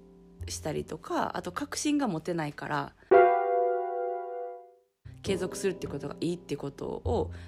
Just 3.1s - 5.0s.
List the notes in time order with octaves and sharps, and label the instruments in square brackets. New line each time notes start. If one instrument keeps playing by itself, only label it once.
[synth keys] F#4 G4 B4 F5